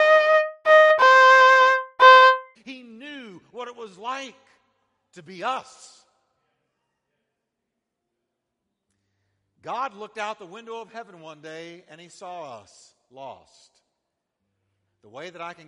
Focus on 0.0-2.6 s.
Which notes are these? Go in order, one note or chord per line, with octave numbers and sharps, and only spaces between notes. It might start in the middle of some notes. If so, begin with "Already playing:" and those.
Already playing: D#5
D#5
C5
C5